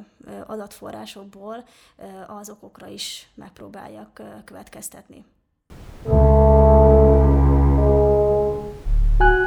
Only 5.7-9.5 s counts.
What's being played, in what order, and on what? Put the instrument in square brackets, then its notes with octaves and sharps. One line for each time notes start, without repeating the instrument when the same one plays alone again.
[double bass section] C#2 [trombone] A3
[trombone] G#3
[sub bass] D1
[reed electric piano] F#4 G#5 F#6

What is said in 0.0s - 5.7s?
adatforrásokból az okokra is megpróbáljak következtetni.